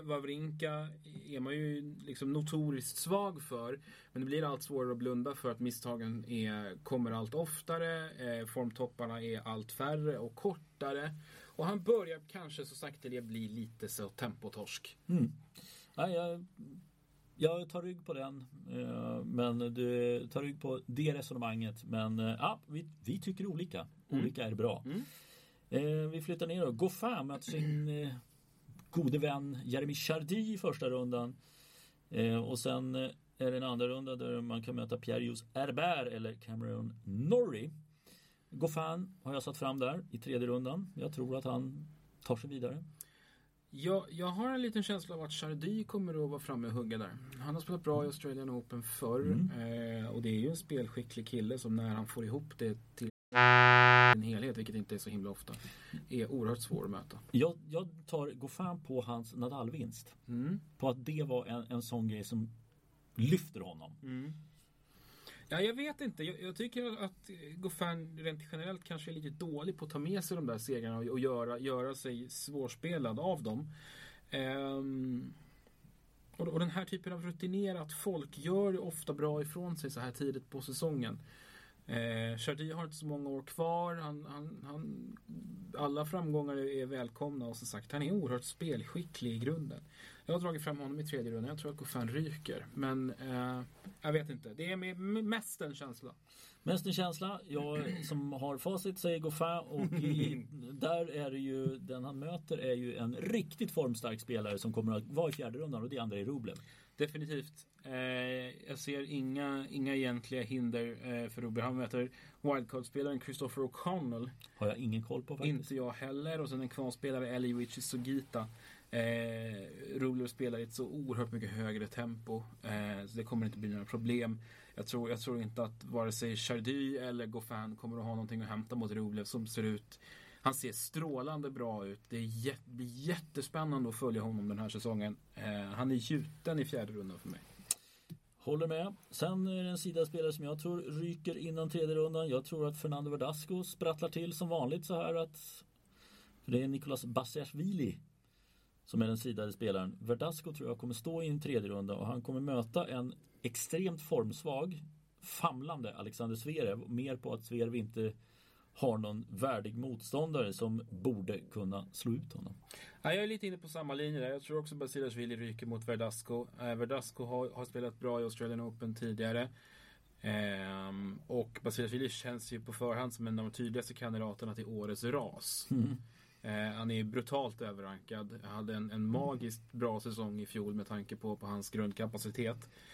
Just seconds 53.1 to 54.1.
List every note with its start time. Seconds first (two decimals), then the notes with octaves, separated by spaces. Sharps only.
53.34 B2